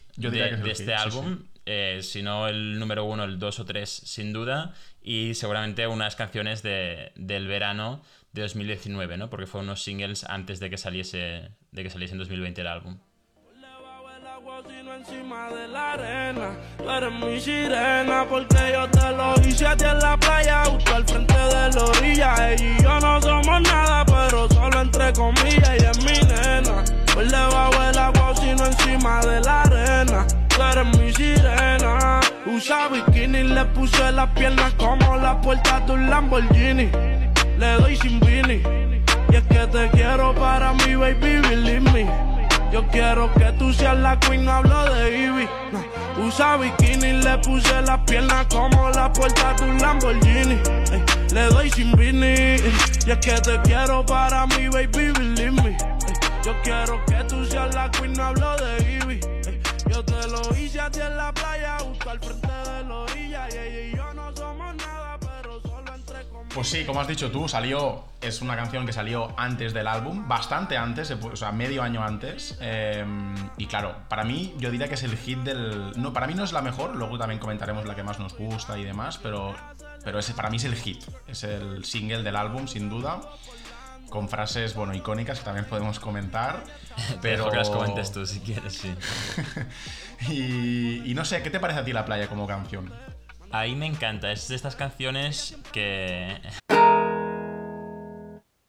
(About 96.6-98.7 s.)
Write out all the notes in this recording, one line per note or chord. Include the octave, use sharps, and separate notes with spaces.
E2 G#3 D4 A#4 A#5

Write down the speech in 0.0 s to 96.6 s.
Yo diría de, este sí, álbum. eh, si no el número uno, el dos o tres, sin duda. Y seguramente unas canciones de, del verano de 2019, ¿no? Porque fueron unos singles antes de que saliese, de que saliese en 2020 el álbum. Sino encima de la arena. Tú eres mi sirena porque yo te lo hice a ti en la playa, justo al frente de la orilla. Ella y yo no somos nada, pero solo entre comillas. Ella es mi nena. Pues le bajo el agua sino encima de la arena. Tú eres mi sirena. Usa bikini, le puse las piernas como la puerta de un Lamborghini. Le doy sin vini. La queen, no hablo de Ivy. Usa bikini, le puse las piernas como la puerta de un Lamborghini. Le doy sin vini. y es que te quiero para mi baby, believe me. Yo quiero que tú seas la queen, no hablo de Ivy. Yo te lo hice a ti en la playa, justo al frente de la orilla. Y ella y Pues sí, como has dicho tú, salió. Es una canción que salió antes del álbum, bastante antes, o sea, medio año antes. eh, y claro, para mí, yo diría que es el hit del. No, para mí no es la mejor, luego también comentaremos la que más nos gusta y demás, pero, pero ese para mí es el hit. Es el single del álbum, sin duda. Con frases, bueno, icónicas que también podemos comentar. Pero. que las comentes tú si quieres, sí. y, y no sé, ¿qué te parece a ti la playa como canción? Ahí me encanta, es de estas canciones que